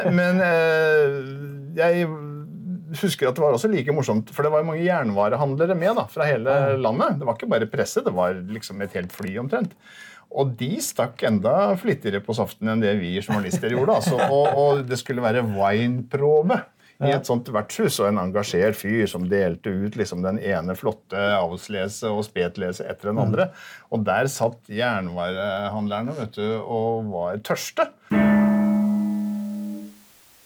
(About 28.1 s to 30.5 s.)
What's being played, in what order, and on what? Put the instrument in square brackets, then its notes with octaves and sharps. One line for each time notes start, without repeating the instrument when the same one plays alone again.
[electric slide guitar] G#3 D#4 A4 D5 E5